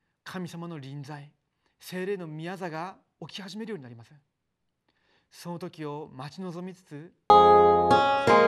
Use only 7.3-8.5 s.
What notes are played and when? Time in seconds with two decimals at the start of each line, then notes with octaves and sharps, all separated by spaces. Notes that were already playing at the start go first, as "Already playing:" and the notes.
Already playing: F2 F3 G#3 G#4
7.91 C#4
8.27 F3 G#3 A#3